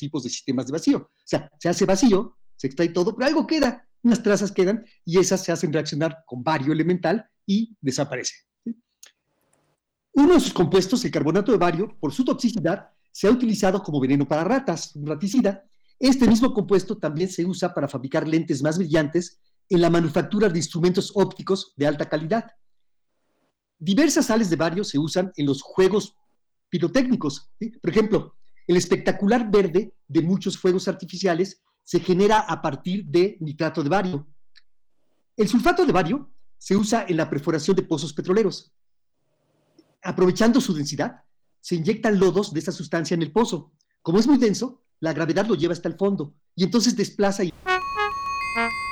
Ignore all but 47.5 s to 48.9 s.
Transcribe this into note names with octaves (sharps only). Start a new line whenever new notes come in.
F#4 C#6
C#6
G#4 C#6
C#6
C#6
C7
A#3 C7
C7